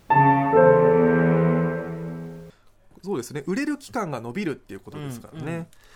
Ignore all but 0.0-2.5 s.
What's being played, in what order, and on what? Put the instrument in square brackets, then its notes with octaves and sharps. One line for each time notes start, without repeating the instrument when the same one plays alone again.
[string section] C#3 [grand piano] A5
[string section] E2 [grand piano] A4 C5